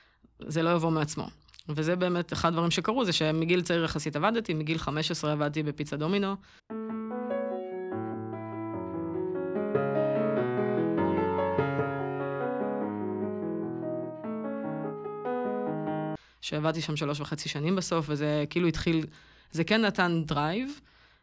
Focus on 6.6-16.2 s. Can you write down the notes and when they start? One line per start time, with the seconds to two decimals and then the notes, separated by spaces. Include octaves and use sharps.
6.70 A3
6.89 A3
7.11 B3
7.30 C#5
7.51 F#4
7.72 F#3
7.91 A2
8.12 A2
8.33 E4
8.52 E4
8.73 F#2
8.94 E3
9.14 F#3
9.35 C#4
9.55 G#3
9.75 C#3
9.95 D#4
10.15 A3
10.36 B2
10.57 G#3
10.77 E3
10.97 F#2
11.17 A4
11.38 C#5
11.58 C#3
11.79 C#3
11.99 F#4
12.20 C#4
12.40 B3
12.60 G#3
12.81 G#2
13.01 F#3
13.22 G#3
13.42 E3
13.62 B2
13.82 D#4
14.03 D#4
14.24 A3
14.44 C#4
14.64 D#3
14.84 G#4
15.04 G#4
15.25 B3
15.45 G#3
15.66 D#3
15.87 D#3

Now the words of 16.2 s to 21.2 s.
שעבדתי שם שלוש וחצי שנים בסוף, וזה כאילו התחיל, זה כן נתן drive